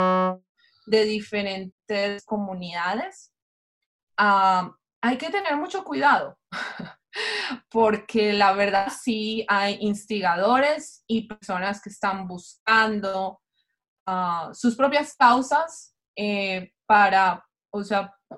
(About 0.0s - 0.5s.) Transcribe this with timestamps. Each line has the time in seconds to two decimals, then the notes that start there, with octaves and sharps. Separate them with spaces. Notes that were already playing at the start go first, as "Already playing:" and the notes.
Already playing: F#3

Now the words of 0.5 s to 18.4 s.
de diferentes comunidades, ah, hay que tener mucho cuidado, porque la verdad sí hay instigadores y personas que están buscando ah, sus propias causas eh, para, o sea,